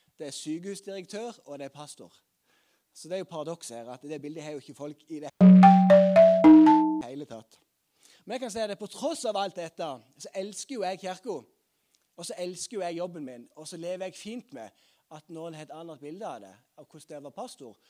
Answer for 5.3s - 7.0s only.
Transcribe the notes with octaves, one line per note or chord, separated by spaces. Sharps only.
F#3
G5
D5
E5
D#4
A5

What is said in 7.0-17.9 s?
hele tatt. Men jeg kan si at på tross av alt dette så elsker jo jeg kirka. Og så elsker jo jeg jobben min, og så lever jeg fint med at noen har et annet bilde av det, av hvordan det var pastor.